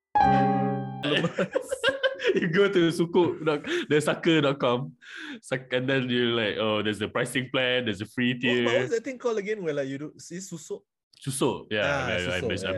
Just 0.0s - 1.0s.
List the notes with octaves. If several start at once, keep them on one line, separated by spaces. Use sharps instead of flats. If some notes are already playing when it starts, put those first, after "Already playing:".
G#5
C3 G3 C#4 G#4 G5